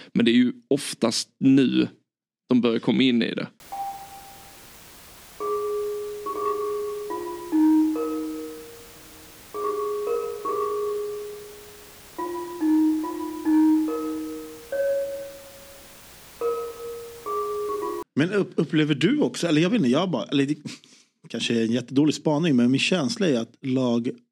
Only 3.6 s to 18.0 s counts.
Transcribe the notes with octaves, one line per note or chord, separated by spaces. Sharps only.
G5
G#4
G4
G#4
G4
F4
D#4
A#4
G#4
G4
A#4
G4
G#4
F4
D#4
F4
D#4
A#4
C#5
A#4
G#4
G4
F4